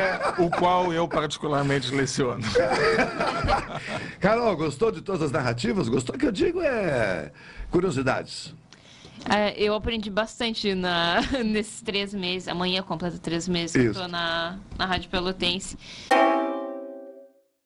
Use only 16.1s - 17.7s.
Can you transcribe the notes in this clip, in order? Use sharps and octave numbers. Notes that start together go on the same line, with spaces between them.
C4 C#4 E4 G4